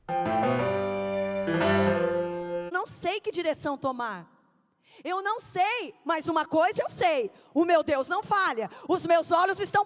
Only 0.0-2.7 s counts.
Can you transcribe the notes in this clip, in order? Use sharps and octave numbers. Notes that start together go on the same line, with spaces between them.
F3 G5
A2 A3 G5
B2 B3 C5
G2 G3 D5
E3
F3
G2 G3 E5
C5
F3
B4
C5